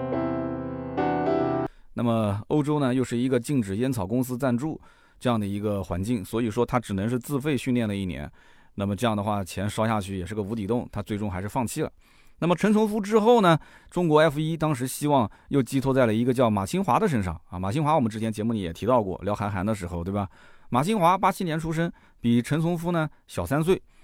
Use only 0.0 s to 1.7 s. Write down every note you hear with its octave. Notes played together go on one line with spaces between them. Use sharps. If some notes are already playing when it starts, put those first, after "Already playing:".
Already playing: E2 C3 B3 C4
E2 C4 E4
E3
E2 D4 F#4
E4 G4
C3